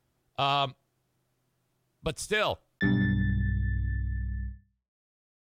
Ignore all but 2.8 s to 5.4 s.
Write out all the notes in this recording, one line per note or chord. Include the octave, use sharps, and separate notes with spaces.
B1 G2 A6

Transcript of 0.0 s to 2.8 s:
um, but still,